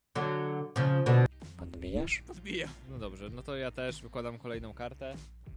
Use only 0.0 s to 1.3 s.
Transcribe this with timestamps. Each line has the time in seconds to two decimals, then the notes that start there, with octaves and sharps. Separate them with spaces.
0.16 D3 F#3
0.76 C#3 F3
1.06 B2 D3